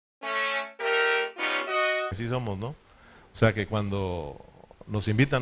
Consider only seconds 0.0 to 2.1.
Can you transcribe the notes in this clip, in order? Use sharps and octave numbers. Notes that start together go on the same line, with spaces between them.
A3 C#4
F2 A3 G4 A#4
F#3 G3 B3 C#4 D#4 F4
F#4 D#5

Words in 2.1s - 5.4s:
así somos, ¿no? O sea que cuando nos invitan